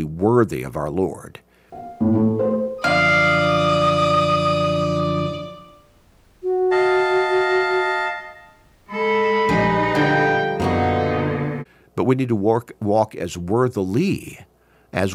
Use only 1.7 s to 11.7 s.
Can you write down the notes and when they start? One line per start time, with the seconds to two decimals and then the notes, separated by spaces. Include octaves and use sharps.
1.72 F5
2.00 A2
2.14 A3
2.39 C5
2.84 F#2 D3 F3 D5 F5 D#6
6.43 F#4
6.71 D#5 F5 A5
8.89 G#3 A4 B5
9.49 A#1 G3 G#3 D#4 G4 B4
9.95 D3 F3 G3 G5
10.60 F#1 A#2 D3 A#3 B3 D#4 F#4